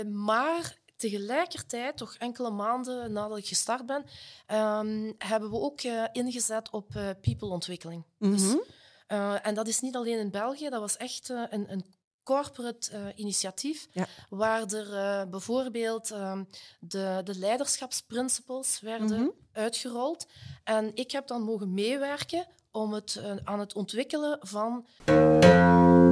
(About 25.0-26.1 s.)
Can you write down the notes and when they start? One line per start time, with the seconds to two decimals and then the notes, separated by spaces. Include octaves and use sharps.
25.08 D#2
25.42 F2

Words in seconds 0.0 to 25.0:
maar tegelijkertijd, toch enkele maanden nadat ik gestart ben, um, hebben we ook ingezet op people-ontwikkeling. Mm -hmm. dus, en dat is niet alleen in België, dat was echt een, een corporate uh, initiatief, ja. waar er uh, bijvoorbeeld uh, de, de leiderschapsprinciples werden Mhm. mm -hmm. uitgerold. En ik heb dan mogen meewerken om het, uh, aan het ontwikkelen van